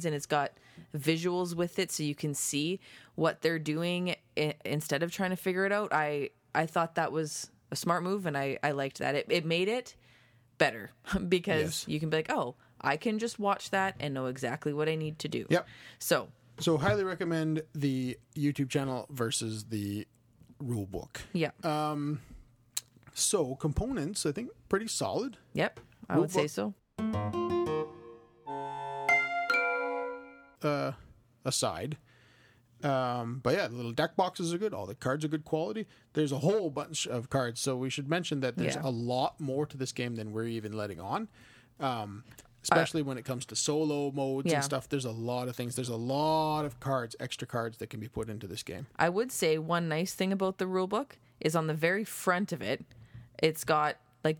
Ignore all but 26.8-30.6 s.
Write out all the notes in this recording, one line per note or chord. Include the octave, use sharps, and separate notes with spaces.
A3
G#2
F4
F4
D#3
C#3 A5
F5 C7
C#4 B4 F6 D7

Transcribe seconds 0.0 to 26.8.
and it's got visuals with it so you can see what they're doing I- instead of trying to figure it out. I I thought that was a smart move and I I liked that. It it made it better because Yes. you can be like, "Oh, I can just watch that and know exactly what I need to do." Yep. So, So highly recommend the YouTube channel versus the rule book. yeah. Uh, So components, I think, pretty solid. yep. I Rule would say so.